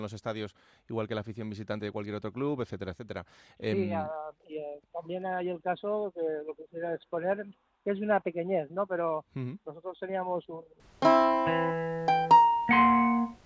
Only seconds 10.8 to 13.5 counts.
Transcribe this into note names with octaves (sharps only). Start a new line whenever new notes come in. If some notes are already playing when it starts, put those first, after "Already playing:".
C4 E4
E3
G5
A#5
A#3 F#5 C6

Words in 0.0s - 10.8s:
los estadios igual que la afición visitante de cualquier otro club etcétera etcétera. Sí, em, y, eh, también hay el caso que lo que quisiera exponer que es una pequeñez no pero nosotros teníamos un,